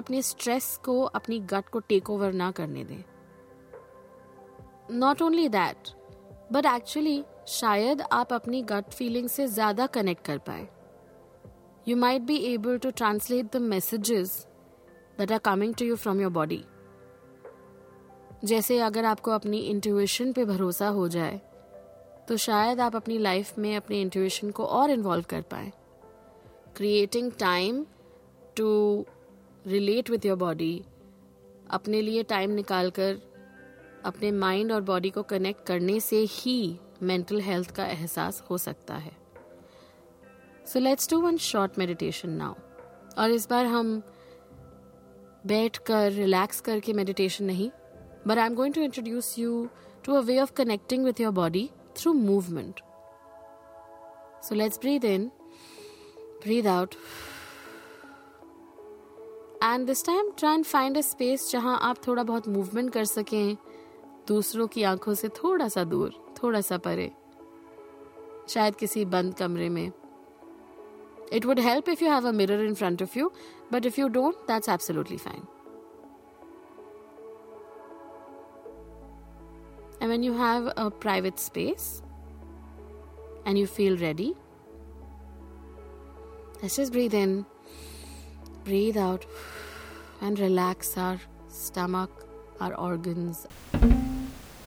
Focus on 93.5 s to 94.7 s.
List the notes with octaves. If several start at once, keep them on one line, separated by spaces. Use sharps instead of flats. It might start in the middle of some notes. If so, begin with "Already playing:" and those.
C4
A#3
C4